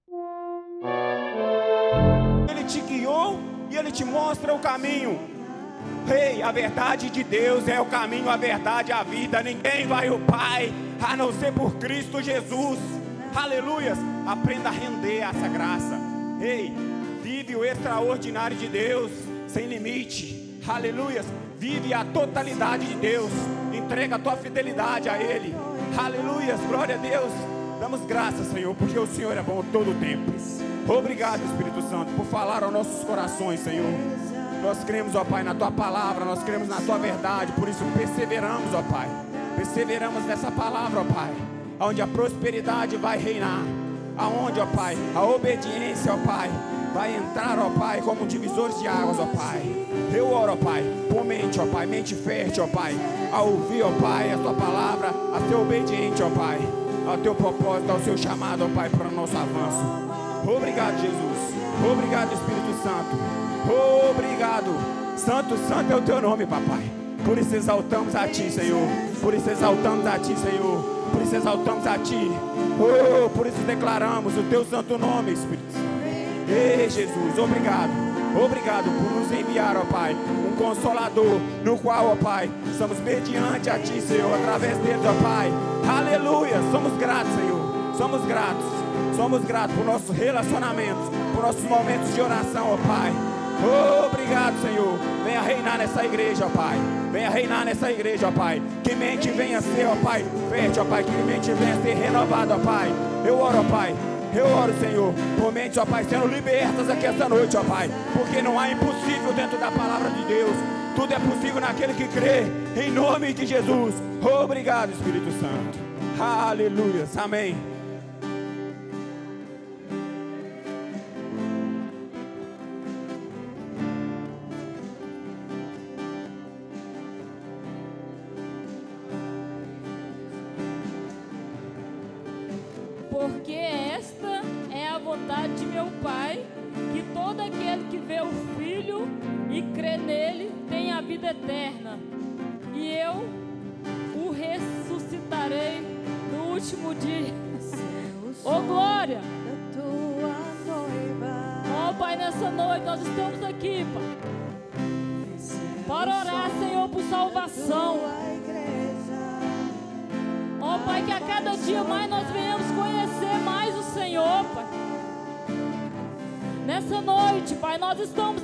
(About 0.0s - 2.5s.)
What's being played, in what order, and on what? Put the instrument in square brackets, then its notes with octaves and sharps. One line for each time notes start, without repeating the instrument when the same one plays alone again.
[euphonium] F4
[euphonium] B2 [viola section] C#5 D5
[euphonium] A3 [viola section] A4 C5
[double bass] F1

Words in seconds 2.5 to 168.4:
Ele te guiou e Ele te mostra o caminho. Rei, hey, a verdade de Deus é o caminho, a verdade, a vida. Ninguém vai ao Pai a não ser por Cristo Jesus. Aleluias. Aprenda a render essa graça. Ei, hey, vive o extraordinário de Deus sem limite. Aleluias. Vive a totalidade de Deus. Entrega a tua fidelidade a Ele. Aleluias. Glória a Deus. Damos graças, Senhor, porque o Senhor é bom todo o tempo. Obrigado, Espírito Santo, por falar aos nossos corações, Senhor. Nós cremos, ó Pai, na tua palavra, nós cremos na tua verdade, por isso perseveramos, ó Pai. Perseveramos nessa palavra, ó Pai, onde a prosperidade vai reinar, aonde, ó Pai, a obediência, ó Pai, vai entrar, ó Pai, como divisores de águas, ó Pai. Eu oro, ó Pai, por mente, ó Pai, mente fértil, ó Pai, a ouvir, ó Pai, a tua palavra, a ser obediente, ó Pai ao teu propósito, ao seu chamado, ó Pai, para o nosso avanço. Obrigado, Jesus. Obrigado, Espírito Santo. Obrigado. Santo, santo é o teu nome, papai. Por isso exaltamos a ti, Senhor. Por isso exaltamos a ti, Senhor. Por isso exaltamos a ti. Oh, por isso declaramos o teu santo nome, Espírito. Ei, Jesus, obrigado. Obrigado por nos enviar, ó Pai, um consolador, no qual, ó Pai, estamos mediante a Ti, Senhor, através dele, ó Pai. Aleluia. Somos gratos, Senhor. Somos gratos. Somos gratos por nossos relacionamentos, por nossos momentos de oração, ó Pai. obrigado, Senhor. Venha reinar nessa igreja, ó Pai. Venha reinar nessa igreja, ó Pai. Que mente venha ser, ó Pai, fértil, ó Pai. Que mente venha ser renovada, ó Pai. Eu oro, ó Pai. Eu oro, Senhor, por mentes, ó Pai, sendo libertas aqui esta noite, ó Pai. Porque não há impossível dentro da palavra de Deus. Tudo é possível naquele que crê. Em nome de Jesus. Obrigado, Espírito Santo. Aleluia. Amém. Eterna. E eu o ressuscitarei no último dia. Ô oh, glória! Ó oh, Pai, nessa noite nós estamos aqui, Pai. Para orar, Senhor, por salvação. Ó oh, Pai, que a cada dia mais nós venhamos conhecer mais o Senhor, Pai. Nessa noite, Pai, nós estamos